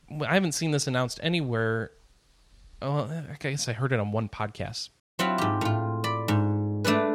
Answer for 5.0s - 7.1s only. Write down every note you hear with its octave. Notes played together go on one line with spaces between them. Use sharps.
F#3 C4 E4 F4 B5
G#2 G4
A2 F4
D5 B5
G#2
A3 D4 A4 B4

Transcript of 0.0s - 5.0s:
I haven't seen this announced anywhere. Well, I guess I heard it on one podcast.